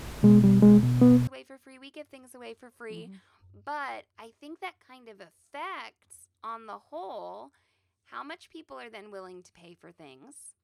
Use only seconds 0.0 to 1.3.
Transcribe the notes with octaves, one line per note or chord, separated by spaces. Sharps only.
B2 G#3
G3
G#3
B2
B3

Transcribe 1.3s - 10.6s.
away for free. We give things away for free. Mhm. But I think that kind of affects on the whole how much people are then willing to pay for things.